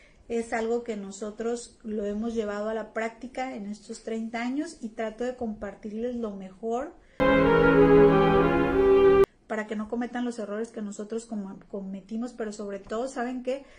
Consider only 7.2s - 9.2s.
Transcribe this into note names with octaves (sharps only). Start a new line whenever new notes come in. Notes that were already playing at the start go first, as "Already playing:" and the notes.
Already playing: E3 G#3 C#4 C5
A#4
G#4
G4
F4
G4